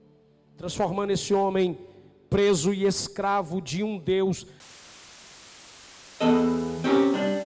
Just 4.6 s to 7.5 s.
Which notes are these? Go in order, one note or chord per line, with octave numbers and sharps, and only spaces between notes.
E2 B3 A4 D#5
C4 C#4 G4 A#4
G3 D4